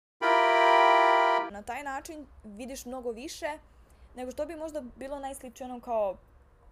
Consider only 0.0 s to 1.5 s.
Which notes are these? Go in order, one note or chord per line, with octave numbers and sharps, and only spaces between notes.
E4 F4 G4 A#4 G5 B5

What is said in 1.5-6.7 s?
Na taj način vidiš mnogo više nego što bi možda bilo najsličije onom kao